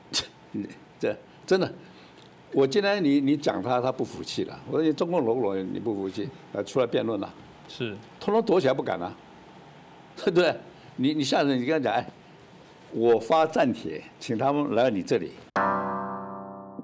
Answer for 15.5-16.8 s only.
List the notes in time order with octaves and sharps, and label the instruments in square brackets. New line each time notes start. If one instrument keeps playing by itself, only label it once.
[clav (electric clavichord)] G2 C3 F#3 G3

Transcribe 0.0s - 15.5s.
这真的，我今天你你讲他，他不服气了。我说你中共喽啰，你不服气，啊，出来辩论了，是，通通躲起来不敢了，对 不对？你你下次你跟他讲，哎，我发战帖，请他们来到你这里，